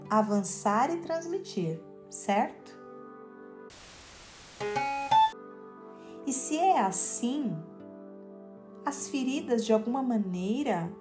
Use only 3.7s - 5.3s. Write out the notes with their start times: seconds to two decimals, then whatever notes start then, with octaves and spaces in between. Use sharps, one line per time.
4.60 G#3
4.76 C#4
5.11 A5